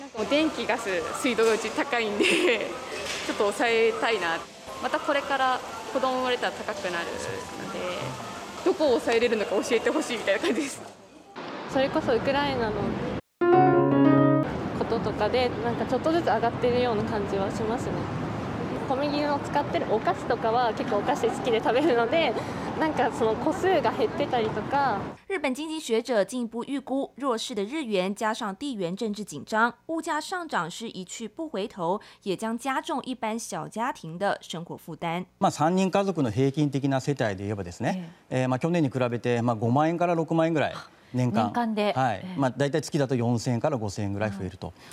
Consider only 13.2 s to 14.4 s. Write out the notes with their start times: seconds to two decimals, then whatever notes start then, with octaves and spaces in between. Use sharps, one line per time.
13.41 F4
13.52 C#3 F#4
13.66 F4
13.73 C#3
13.91 C#3 C#4
14.05 D#4
14.12 C#3
14.17 D#4